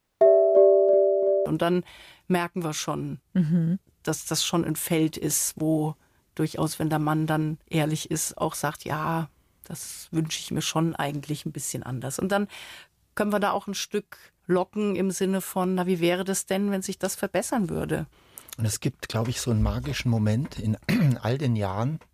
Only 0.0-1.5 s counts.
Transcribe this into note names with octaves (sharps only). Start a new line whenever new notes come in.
G4 D5 E5
G4 D5
G4 D5
G4 D5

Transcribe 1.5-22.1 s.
Und dann merken wir schon, mhm. dass das schon ein Feld ist, wo durchaus, wenn der Mann dann ehrlich ist, auch sagt, ja, das wünsche ich mir schon eigentlich ein bisschen anders. Und dann können wir da auch ein Stück locken im Sinne von, na, wie wäre das denn, wenn sich das verbessern würde? Und es gibt, glaube ich, so einen magischen Moment in all den Jahren,